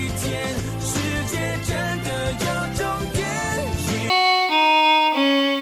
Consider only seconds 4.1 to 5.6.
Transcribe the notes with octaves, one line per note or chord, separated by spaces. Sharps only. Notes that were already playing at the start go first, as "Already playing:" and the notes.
Already playing: F#4
D#4
C#4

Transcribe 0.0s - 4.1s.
天世界真的有终点也